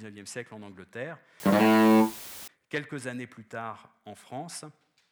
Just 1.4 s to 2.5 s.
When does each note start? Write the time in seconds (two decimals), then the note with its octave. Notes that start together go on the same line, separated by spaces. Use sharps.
1.46 G2
1.52 G#2
1.59 A2